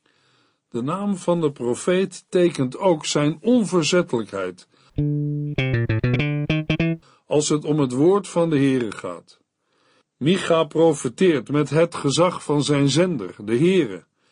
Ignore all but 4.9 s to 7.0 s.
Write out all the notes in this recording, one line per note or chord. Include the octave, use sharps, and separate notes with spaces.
D3
C3
A#2
A2
B2
C#3
D3
D#3
D#3
E3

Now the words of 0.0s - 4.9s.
De naam van de profeet tekent ook zijn onverzettelijkheid